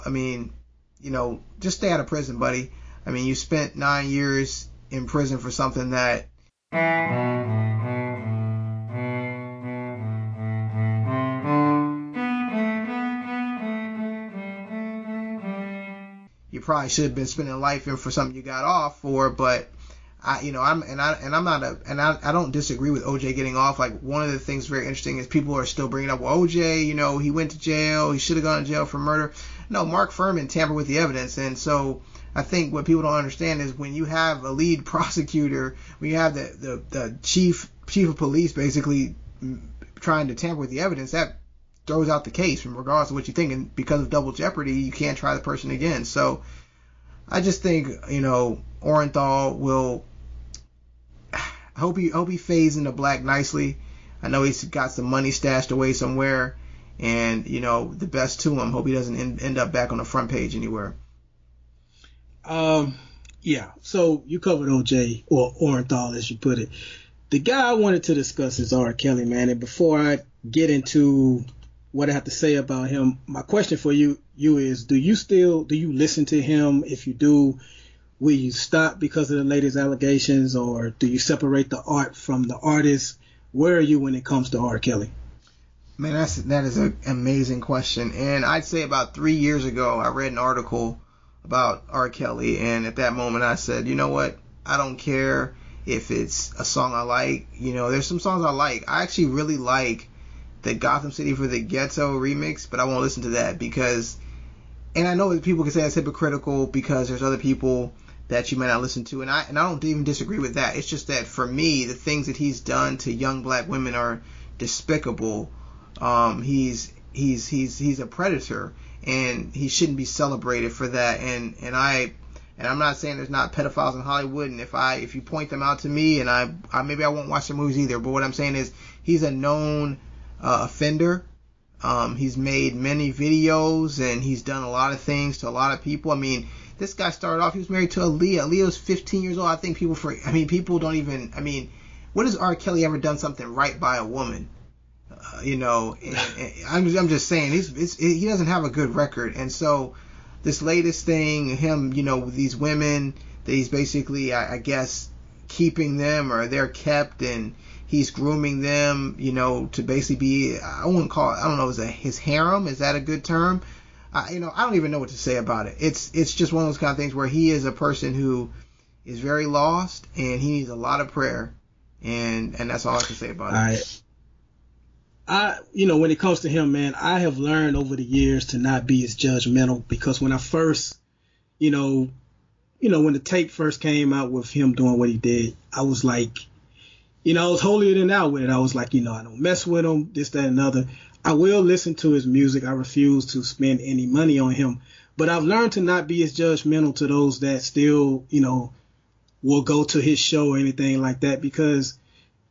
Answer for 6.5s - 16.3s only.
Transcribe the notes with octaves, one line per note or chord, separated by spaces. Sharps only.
E3
B2
A2
B2
A2
B2
B2
A2
A2
A2
C3
D3
B3
A3
B3
B3
A3
A3
G3
A3
A3
G3